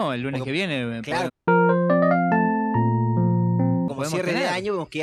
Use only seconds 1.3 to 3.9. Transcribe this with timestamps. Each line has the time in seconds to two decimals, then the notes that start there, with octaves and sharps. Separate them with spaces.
1.48 F3 A#4
1.69 C5
1.90 C4 D5
2.02 D#5
2.11 F5
2.32 A3 A5
2.74 A#2 A#5
3.17 F3
3.60 C4